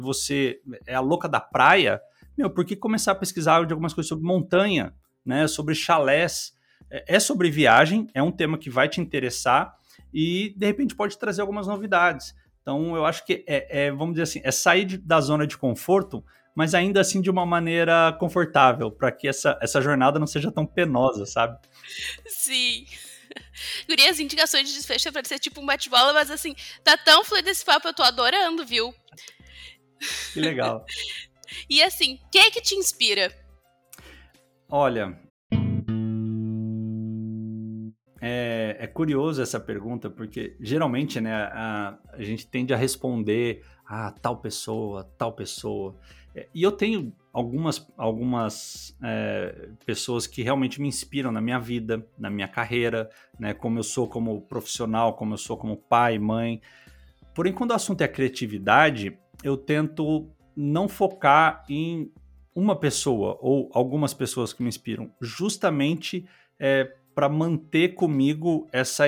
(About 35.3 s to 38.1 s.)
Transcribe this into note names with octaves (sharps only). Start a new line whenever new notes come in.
G2 B2 D#3 A3
A2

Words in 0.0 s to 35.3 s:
e você é a louca da praia, meu, por que começar a pesquisar de algumas coisas sobre montanha, né? Sobre chalés? É, é sobre viagem, é um tema que vai te interessar e de repente pode trazer algumas novidades. Então, eu acho que é, é vamos dizer assim, é sair de, da zona de conforto, mas ainda assim de uma maneira confortável, para que essa, essa jornada não seja tão penosa, sabe? Sim. Guri, as indicações de desfecho é pra ser tipo um bate-bola, mas assim, tá tão fluido esse papo, eu tô adorando, viu? Que legal. e assim, quem é que te inspira? Olha,